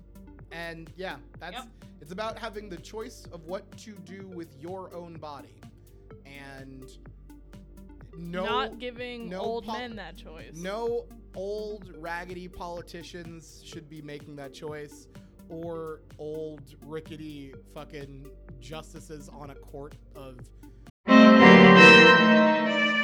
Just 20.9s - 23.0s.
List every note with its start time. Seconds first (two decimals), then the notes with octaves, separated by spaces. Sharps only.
21.06 G3 A3 C4 C5 D#5
21.39 D3 F#3 A#3 G4 B4 C6
21.75 E3 A#3 A#4 C6 E6 G6
22.16 A3 D#4
22.68 D5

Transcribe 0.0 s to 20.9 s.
And yeah, that's it's about having the choice of what to do with your own body, and no, Not giving no old pol- men that choice. no old raggedy politicians should be making that choice, or old rickety fucking justices on a court of